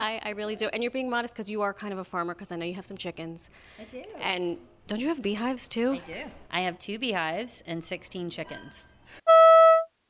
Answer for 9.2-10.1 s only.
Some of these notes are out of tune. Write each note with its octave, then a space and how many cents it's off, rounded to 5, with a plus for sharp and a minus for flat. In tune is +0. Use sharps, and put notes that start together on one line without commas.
E5 -20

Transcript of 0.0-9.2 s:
I, I really do. And you're being modest because you are kind of a farmer, because I know you have some chickens. I do. And don't you have beehives too? I do. I have two beehives and 16 chickens.